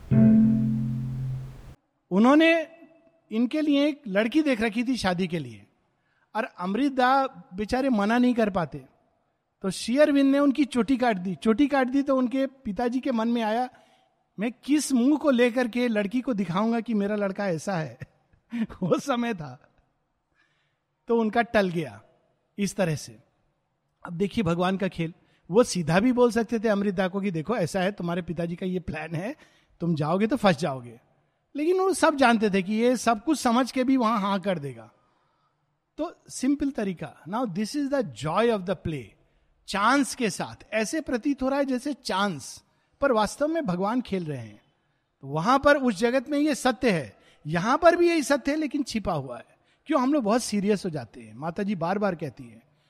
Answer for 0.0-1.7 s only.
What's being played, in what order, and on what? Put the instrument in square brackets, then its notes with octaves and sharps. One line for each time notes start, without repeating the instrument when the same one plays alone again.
[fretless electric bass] C3 A3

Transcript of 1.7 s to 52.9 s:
उन्होंने इनके लिए एक लड़की देख रखी थी शादी के लिए, और अमृतदा बेचारे मना नहीं कर पाते। तो शेयरविंद ने उनकी चोटी काट दी। चोटी काट दी तो उनके पिताजी के मन में आया, मैं किस मुँह को लेकर के लड़की को दिखाऊँगा कि मेरा लड़का ऐसा है? वो समय था। तो उनका टल गया, इस तरह से। अब देखिए भगवान का खेल। वो सीधा भी बोल सकते थे अमृता को कि देखो, ऐसा है, तुम्हारे पिताजी का ये प्लान है, तुम जाओगे तो फंस जाओगे। लेकिन वो सब जानते थे कि ये सब कुछ समझ के भी वहाँ हाँ कर देगा। तो सिंपल तरीका। Now this is the joy of the play chance के साथ। ऐसे प्रतीत हो रहा है जैसे चांस पर वास्तव में भगवान खेल रहे हैं। तो वहाँ पर उस जगत में ये सत्य है। यहाँ पर भी यही सत्य है, लेकिन छिपा हुआ है। क्यों? हम लोग बहुत सीरियस हो जाते हैं। माता जी बार बार कहती है